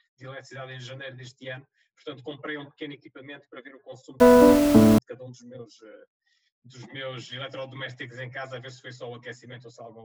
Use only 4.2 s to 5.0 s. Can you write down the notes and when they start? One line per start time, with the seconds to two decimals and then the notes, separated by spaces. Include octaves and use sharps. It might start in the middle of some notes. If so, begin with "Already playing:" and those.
Already playing: B3 E5
4.41 D4
4.75 A2